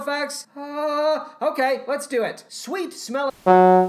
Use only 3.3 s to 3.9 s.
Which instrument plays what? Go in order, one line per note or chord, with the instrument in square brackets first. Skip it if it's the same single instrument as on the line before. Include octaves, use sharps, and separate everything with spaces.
[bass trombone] F#3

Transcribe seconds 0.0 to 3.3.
facts. Uh, okay, let's do it. Sweet Smell